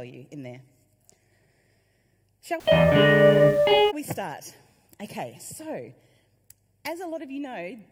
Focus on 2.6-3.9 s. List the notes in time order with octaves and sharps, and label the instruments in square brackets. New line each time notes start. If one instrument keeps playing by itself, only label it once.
[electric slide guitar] E2 D#5 [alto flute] D5
[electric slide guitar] D3 G#3
G#4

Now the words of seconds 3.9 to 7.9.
we start? Okay, so as a lot of you know,